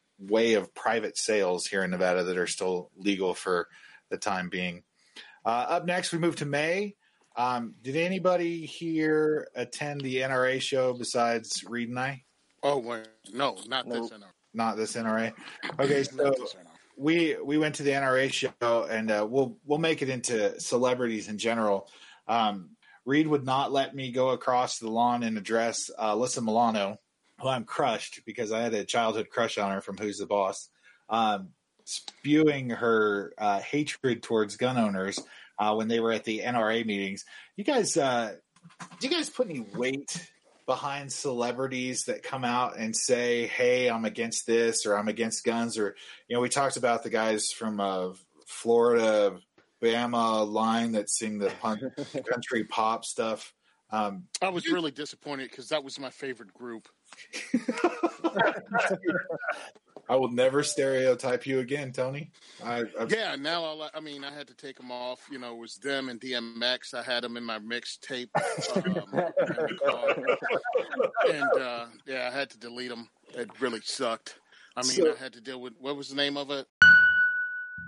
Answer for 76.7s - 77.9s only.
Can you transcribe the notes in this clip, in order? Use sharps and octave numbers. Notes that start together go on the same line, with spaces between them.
F#6